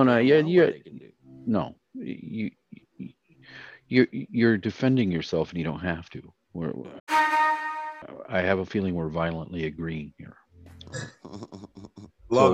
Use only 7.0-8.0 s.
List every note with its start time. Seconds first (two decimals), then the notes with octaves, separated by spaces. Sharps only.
7.09 D#4
7.30 D#4